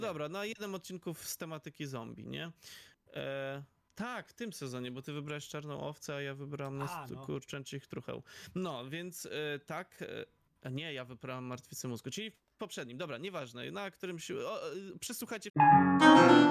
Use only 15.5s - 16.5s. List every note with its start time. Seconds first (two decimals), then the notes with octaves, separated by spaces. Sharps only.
15.56 D3 G#5
15.72 F#2 C#3
16.01 C4 C#4 D#4
16.15 B2 E3 F3 C4
16.28 D4